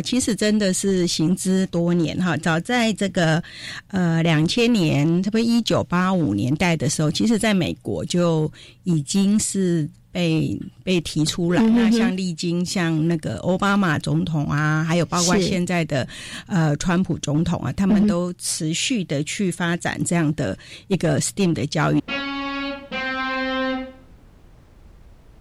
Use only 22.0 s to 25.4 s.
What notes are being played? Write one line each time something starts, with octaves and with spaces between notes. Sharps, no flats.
C#4
C4